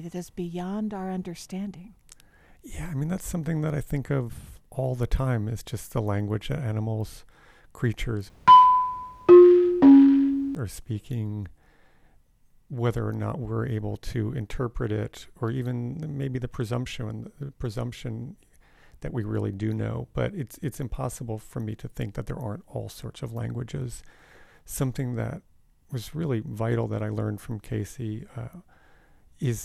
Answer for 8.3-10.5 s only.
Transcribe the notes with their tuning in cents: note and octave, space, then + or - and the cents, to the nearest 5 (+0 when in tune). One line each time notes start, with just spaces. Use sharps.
B5 +25
F4 +25
C#4 -10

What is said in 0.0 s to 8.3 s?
that is beyond our understanding. Yeah, I mean, that's something that I think of all the time is just the language that animals, creatures